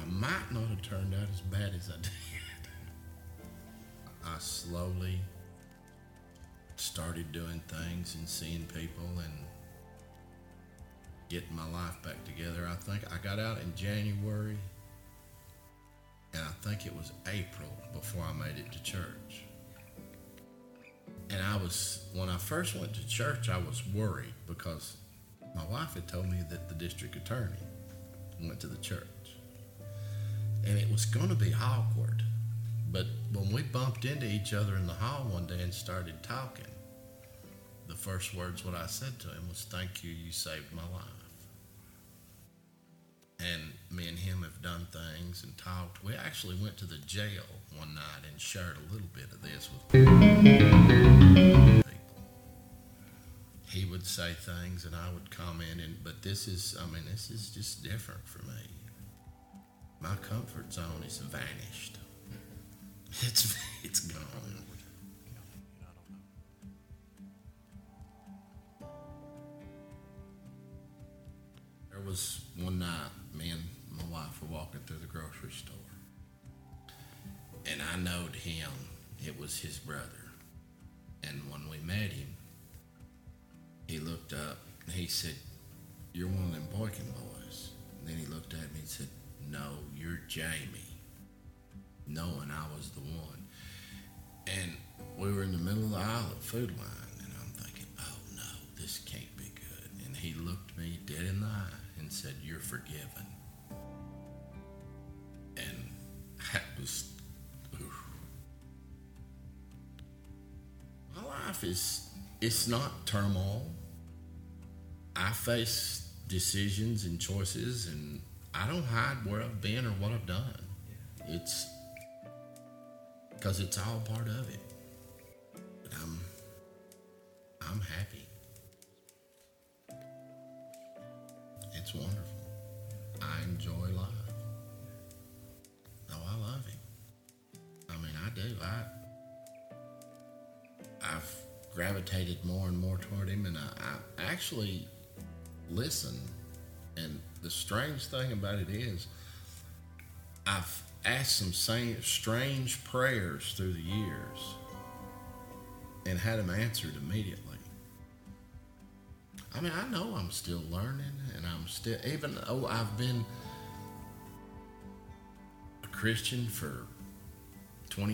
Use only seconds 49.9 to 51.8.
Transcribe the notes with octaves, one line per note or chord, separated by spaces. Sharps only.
C3
A#1
G#3
C#3
G#2
A#1
B2
C2
F#2
F#3
C2
A2